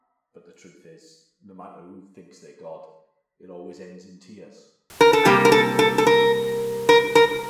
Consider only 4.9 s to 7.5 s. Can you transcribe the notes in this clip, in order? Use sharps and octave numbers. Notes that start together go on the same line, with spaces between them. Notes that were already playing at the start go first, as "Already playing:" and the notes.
A#4
A4
C3 G3 A#3 G4
A#4
A4
A4
A4
A#4
A#4
A#4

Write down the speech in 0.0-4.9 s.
But the truth is, no matter who thinks they're God, it always ends in tears.